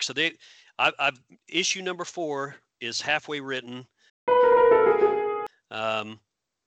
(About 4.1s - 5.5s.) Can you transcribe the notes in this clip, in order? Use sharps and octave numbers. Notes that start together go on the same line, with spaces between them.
B4
A#4
B4
A#4
A4
G#4
G#4